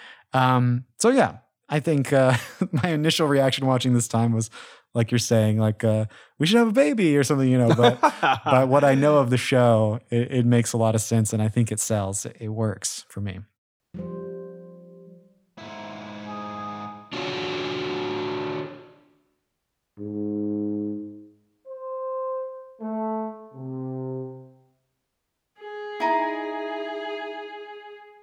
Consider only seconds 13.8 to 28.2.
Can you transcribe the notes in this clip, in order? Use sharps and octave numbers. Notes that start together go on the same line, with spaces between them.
F3 G3 C5
G#2 E4
G#4
D4 F4 F#4 A4 C#5
G#2
C5
A3
C3
G#4
D#4 E4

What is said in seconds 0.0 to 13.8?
Um, so yeah, I think uh, my initial reaction watching this time was like you're saying, like uh, we should have a baby or something, you know. But but what I know of the show, it, it makes a lot of sense, and I think it sells. It, it works for me.